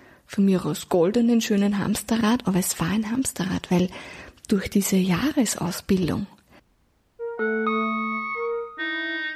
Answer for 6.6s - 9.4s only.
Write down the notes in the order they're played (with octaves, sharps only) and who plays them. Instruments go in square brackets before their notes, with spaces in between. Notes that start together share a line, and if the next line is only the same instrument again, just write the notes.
[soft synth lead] A#4
[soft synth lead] A3 [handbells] A4 [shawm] F#5
[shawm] C#6 [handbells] D#6
[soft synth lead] A#4
[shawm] D#4 [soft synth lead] E4